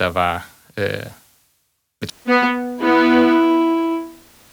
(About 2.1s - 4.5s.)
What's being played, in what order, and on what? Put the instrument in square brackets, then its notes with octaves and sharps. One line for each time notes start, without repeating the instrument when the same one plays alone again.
[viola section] B3
[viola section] B3 [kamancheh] E4